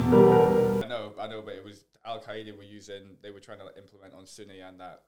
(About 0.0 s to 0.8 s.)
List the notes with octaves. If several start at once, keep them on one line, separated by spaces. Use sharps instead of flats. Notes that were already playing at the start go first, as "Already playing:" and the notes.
Already playing: E2 B2
G3 A#4
A#4